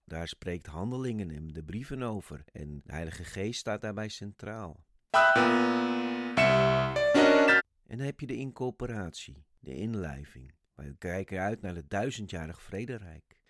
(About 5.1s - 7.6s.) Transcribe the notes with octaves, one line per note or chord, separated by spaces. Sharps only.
E5 G5 B5 D#6 E6 F#6
A#2 B3
C2 E5 C#7 E7
D5
C#4 D4 F#4 A#4 D#5
F6 G6 A6 B6 E7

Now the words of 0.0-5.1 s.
Daar spreekt handelingen en de brieven over en de Heilige Geest staat daarbij centraal.